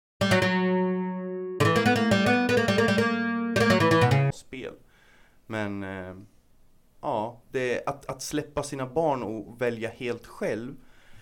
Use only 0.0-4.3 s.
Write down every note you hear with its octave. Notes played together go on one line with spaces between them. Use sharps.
G3
F#3
F#3
D3
E3
A#3
B3
A#3
G3
B3
B3
A#3
G3
A#3
G3
A#3
G3
A#3
F#3
E3
E3
B2
C#3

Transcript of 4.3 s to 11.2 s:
spel. Men eh, ja, det, att, att släppa sina barn och välja helt själv